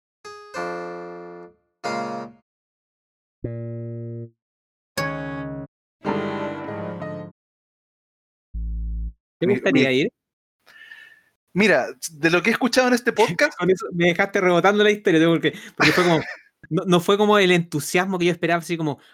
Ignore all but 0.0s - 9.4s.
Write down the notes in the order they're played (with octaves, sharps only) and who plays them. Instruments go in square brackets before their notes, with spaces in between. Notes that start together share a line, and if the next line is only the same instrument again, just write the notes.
[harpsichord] G#4
F2 D4 C5
A#2 C#3 G#3 A#3 F5 C6
[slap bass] A#2
[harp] C#2 D#3 F#6 [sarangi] C#4 [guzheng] C#5
[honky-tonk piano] G2 D3 D#3 [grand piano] G3 G#3 A4 [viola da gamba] D4 E4
[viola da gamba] G#2 F3 [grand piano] G#4 D#5
[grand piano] D3 D#5
[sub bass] A1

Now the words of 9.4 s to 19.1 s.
¿Te gustaría mi- ir? Mira, de lo que he escuchado en este podcast, Con eso me dejaste rebotando la historia, porque fue como. No, no fue como el entusiasmo que yo esperaba, así como,